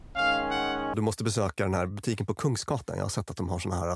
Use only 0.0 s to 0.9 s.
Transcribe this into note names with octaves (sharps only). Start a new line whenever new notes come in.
D#3 G#3 C#4 F5
F#5